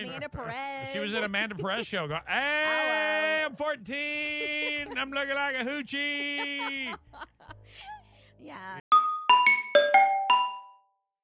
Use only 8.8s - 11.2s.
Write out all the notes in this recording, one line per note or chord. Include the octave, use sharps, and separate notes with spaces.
D#6
B5
C#7
D5
G5
B5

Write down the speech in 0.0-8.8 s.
Amanda Perez. She was at Amanda Perez show. Going, hey, I'm 14. I'm looking like a hoochie. Yeah.